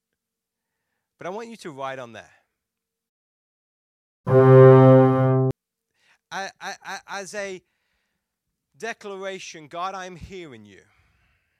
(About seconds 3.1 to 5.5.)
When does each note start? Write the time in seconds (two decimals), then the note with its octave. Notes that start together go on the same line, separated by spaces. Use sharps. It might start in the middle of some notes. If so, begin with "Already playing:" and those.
4.29 C3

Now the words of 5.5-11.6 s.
I, I, I, as a declaration, God, I'm hearing you.